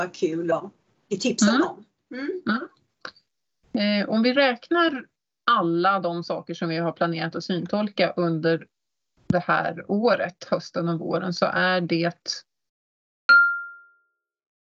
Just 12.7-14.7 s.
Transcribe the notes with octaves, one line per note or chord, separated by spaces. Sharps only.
F6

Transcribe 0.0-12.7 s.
vara kul att tipsa mm. om? Mm. Mm. Eh, om vi räknar alla de saker som vi har planerat att syntolka under det här året, hösten och våren, så är det